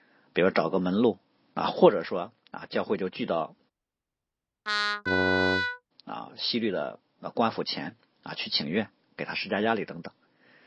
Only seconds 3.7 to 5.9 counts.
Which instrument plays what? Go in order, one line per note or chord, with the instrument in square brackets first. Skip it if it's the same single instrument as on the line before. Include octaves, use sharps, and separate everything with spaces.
[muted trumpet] G#3
[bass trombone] F#2 [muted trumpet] B4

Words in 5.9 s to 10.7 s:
啊西律的官府前啊去请愿，给他施加压力等等